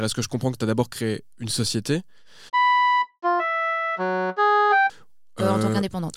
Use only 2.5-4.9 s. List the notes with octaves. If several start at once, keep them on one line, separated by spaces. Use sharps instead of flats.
B5
F4
E5
F#3
G#4
G5